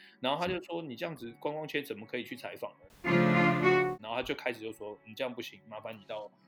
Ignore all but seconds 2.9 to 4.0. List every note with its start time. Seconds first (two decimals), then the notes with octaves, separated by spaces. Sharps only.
3.05 C#3 F3 A3 D4 F4
3.34 F4
3.63 F#4